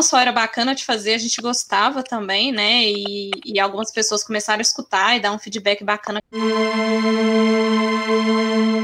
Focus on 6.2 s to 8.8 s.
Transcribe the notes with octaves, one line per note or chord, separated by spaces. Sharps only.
A3 C6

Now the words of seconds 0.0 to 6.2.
só era bacana de fazer, a gente gostava também, né? E, e algumas pessoas começaram a escutar e dar um feedback bacana